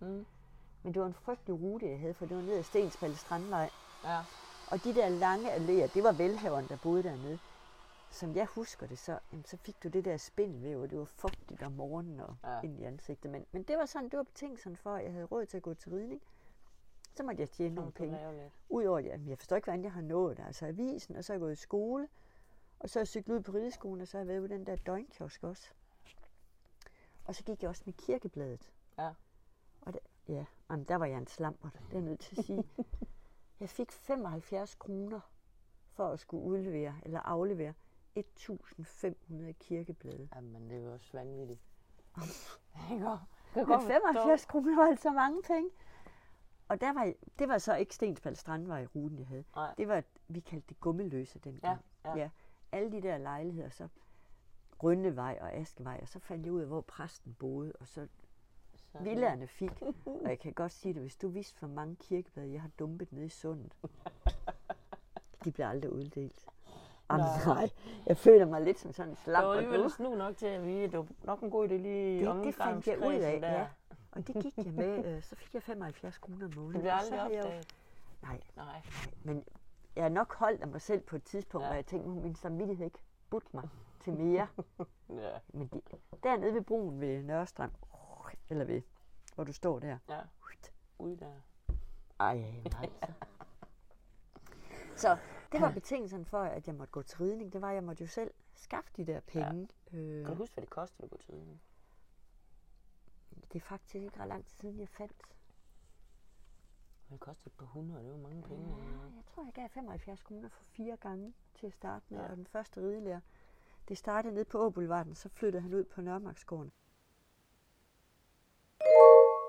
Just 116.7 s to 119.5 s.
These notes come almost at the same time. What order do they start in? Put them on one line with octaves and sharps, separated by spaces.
D#5 C5 A#4 A5 C#6